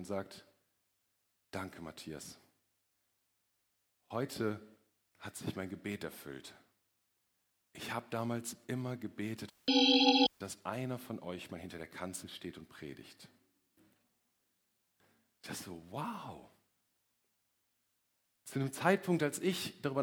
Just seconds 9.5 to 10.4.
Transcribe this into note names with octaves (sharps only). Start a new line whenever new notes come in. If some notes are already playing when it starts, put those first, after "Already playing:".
C4 C#4 B4 G5 G#5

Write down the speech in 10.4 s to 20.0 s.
dass einer von euch mal hinter der Kanzel steht und predigt. Das so, wow. Zu einem Zeitpunkt, als ich darüber